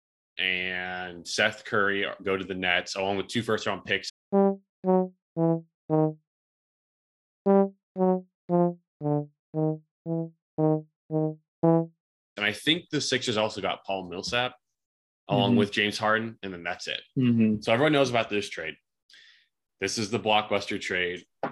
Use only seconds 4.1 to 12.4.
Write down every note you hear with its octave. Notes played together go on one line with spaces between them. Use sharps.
G3
F#3
E3
D#3
G3
F#3
F3
D3
D#3
E3
D#3
D#3
E3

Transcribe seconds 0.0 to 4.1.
and Seth Curry go to the Nets along with two first round picks.